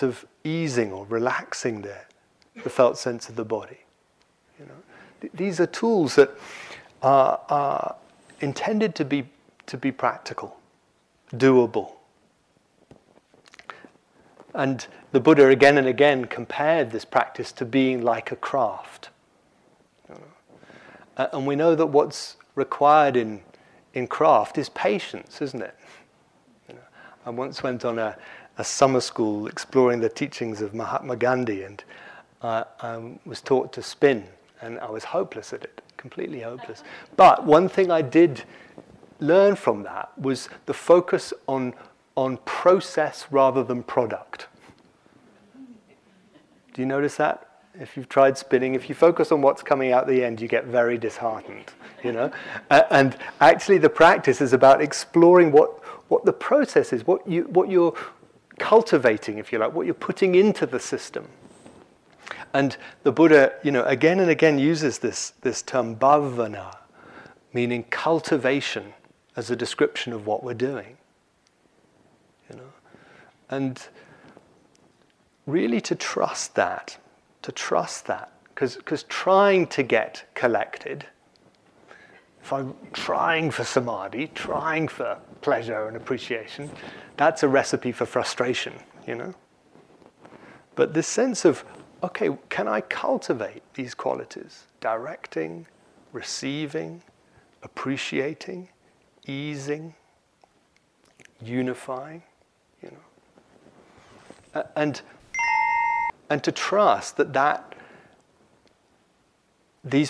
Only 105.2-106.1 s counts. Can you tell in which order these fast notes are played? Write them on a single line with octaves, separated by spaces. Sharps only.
C7 A#5 A#6 A5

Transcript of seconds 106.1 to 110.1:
and to trust that, that these